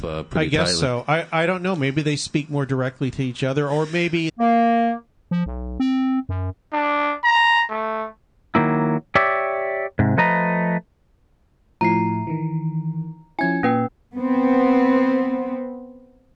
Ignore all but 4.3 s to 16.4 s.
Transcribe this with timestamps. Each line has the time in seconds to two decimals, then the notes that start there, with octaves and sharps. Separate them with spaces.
4.39 A#3
5.31 F3
5.46 B1
5.80 C4
6.29 F#2
6.72 D4
7.23 A#5
7.70 A3
8.55 D#3 F#3 A#3 E4
9.15 G4 C#5 D5 E5
9.99 G#2 C3
10.17 F3 A3 B4 D#5 A#5
11.81 A2 F3 E4 A#5 C7
12.27 D#3 E3
13.39 F3 C#4 E4 G#5 G#6
13.63 A#2 C#4 B4 G5
14.15 B3 C4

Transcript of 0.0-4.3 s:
Uh, pretty I guess tightly. so I I don't know maybe they speak more directly to each other or maybe